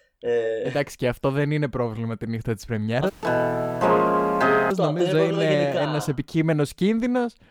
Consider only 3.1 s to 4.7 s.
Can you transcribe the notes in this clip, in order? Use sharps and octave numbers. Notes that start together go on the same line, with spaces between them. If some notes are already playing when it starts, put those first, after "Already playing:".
B2 E3 A4
F3 G#3 A#3 C#4
C3 G#4 D#5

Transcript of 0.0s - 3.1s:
ε, Εντάξει, και αυτό δεν είναι πρόβλημα τη νύχτα της πρεμιέρας.